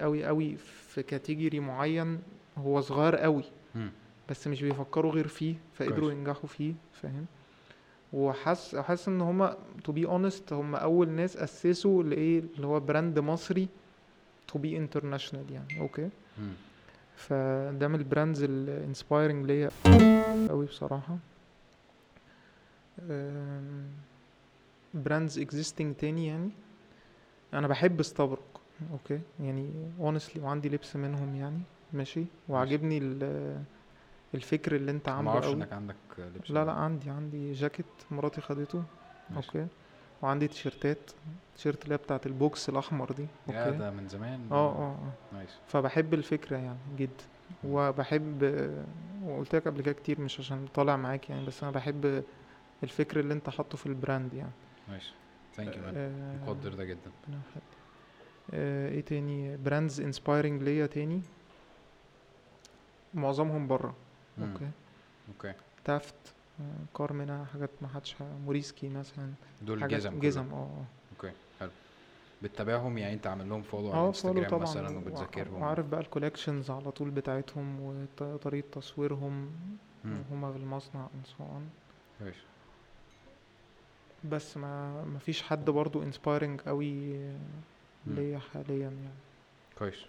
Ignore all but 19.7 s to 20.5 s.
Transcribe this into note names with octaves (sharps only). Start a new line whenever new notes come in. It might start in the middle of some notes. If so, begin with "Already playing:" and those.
F#2
A#3
A3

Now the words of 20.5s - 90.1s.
قوي بصراحة. brands existing تاني يعني. أنا بحب استبرق okay. يعني honestly وعندي لبس منهم يعني. ماشي. وعاجبني ال- الفكر اللي أنت ما عامله أعرفش قوي إنك عندك لبس لا لا عندي عندي جاكيت مراتي خدته. ماشي. okay. وعندي تيشرتات تيشيرت اللي هي بتاعت ال box الأحمر دي. yeah okay. ده من زمان. آه آه آه. nice. فبحب الفكرة يعني جدا وبحب وقلت لك قبل كده كتير مش عشان طالع معاك يعني بس أنا بحب الفكر اللي أنت حاطه في ال brand يعني. nice thank you man آه، مقدر ده جدا. ربنا يخليك. آه، إيه تاني؟ brands inspiring ليا تاني. معظمهم بره. okay. okay. تافت آه، كارمنا حاجات ما حدش موريسكي مثلا. دول جزم جزم كلهم. آه. okay حلو. بتتابعهم؟ يعني أنت عامل لهم follow على فولو الانستجرام طبعا. مثلا وبتذاكرهم؟ وعارف بقى ال collections على طول بتاعتهم وطريقة تصويرهم. وهما في المصنع and so on. كويس بس ما ما فيش حد برضو inspiring قوي. ليا حاليا يعني. كويس.